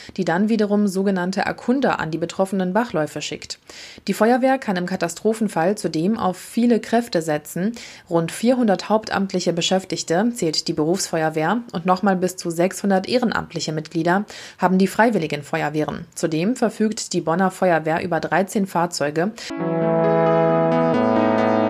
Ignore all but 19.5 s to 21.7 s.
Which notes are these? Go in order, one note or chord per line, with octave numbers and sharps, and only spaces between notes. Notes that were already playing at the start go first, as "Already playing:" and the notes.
Already playing: C#4 E4
E3 F#3
A3
G#4
G#4
B3
B3
A2 B3
D#4
B3